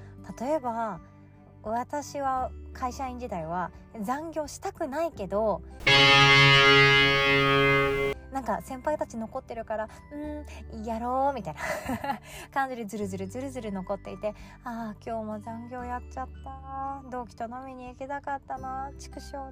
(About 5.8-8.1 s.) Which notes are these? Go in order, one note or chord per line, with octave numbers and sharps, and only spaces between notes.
G#4 C#5